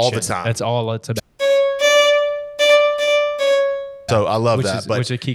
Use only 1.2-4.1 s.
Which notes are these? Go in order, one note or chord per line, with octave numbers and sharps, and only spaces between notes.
C#5
D5
D5
D5
C#5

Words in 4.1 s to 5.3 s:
So I love which that, is, but- which is a key